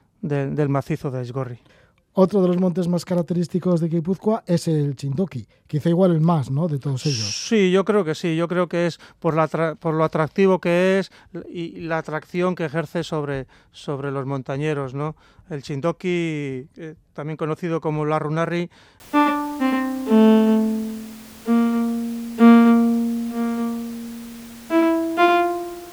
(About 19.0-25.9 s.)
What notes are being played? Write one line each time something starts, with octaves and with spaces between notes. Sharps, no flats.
D4
C4
A3
A#3
A#3
A#3
E4
F4